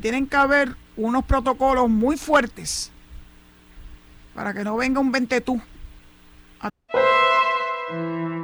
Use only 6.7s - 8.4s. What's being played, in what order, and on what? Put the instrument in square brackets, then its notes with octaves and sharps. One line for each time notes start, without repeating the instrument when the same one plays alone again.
[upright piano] B4 C5 [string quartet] E5 C6
[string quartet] E3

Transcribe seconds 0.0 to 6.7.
tienen que haber unos protocolos muy fuertes para que no venga un ventetú a